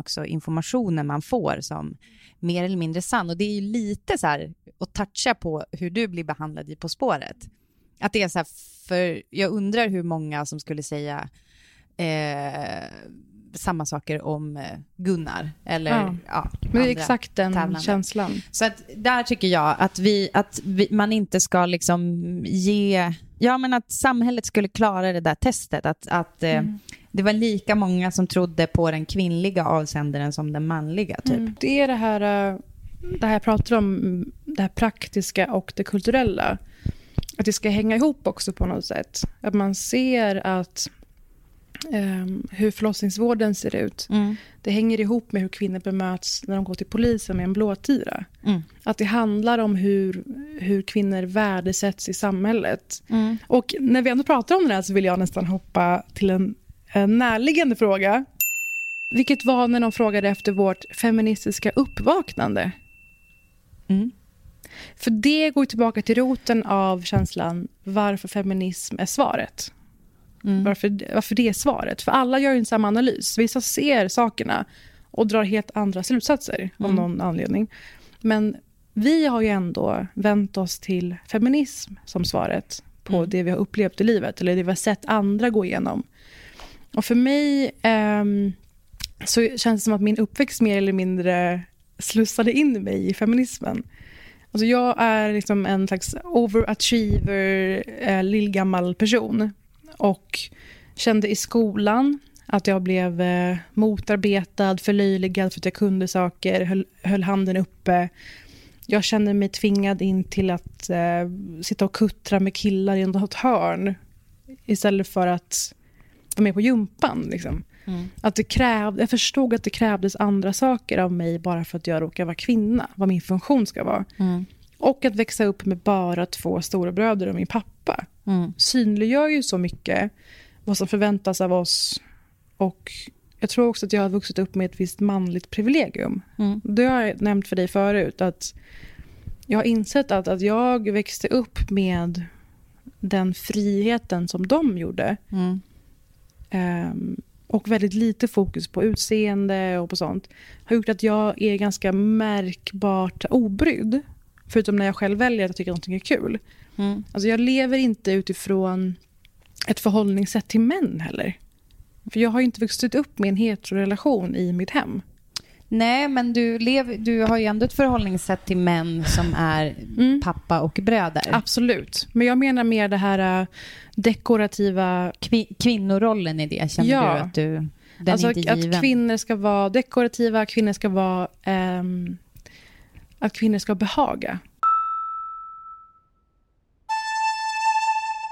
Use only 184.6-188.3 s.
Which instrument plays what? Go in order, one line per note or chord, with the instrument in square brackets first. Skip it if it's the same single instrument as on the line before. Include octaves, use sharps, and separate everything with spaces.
[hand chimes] E6
[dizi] A5